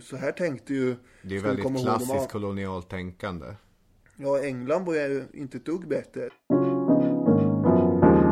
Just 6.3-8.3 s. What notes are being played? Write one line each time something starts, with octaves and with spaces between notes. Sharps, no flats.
C#3 F#3 C#4 F4
C#3 F3 B3 D#4
G#2 D#3 A#3 C#4
F#2 F3 B3
D#2 C#3 F3 G#3 D#4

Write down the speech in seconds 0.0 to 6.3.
så här tänkte ju... Det är väldigt klassiskt kolonialt tänkande. Ja, England var ju inte ett dugg bättre.